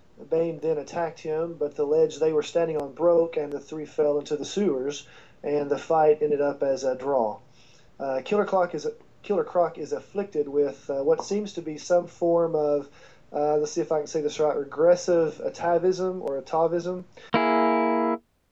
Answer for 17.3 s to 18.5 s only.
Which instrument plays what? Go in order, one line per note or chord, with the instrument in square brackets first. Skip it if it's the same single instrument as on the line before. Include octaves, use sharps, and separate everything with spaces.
[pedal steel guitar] A#3 E4 G#4